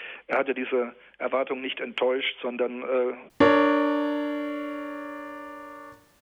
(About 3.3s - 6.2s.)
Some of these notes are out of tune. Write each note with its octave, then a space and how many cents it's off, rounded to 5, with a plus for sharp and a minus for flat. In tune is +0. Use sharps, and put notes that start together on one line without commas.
D4 +0 A#4 -25 C#5 +10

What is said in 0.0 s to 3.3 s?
er hatte diese Erwartung nicht enttäuscht, sondern äh,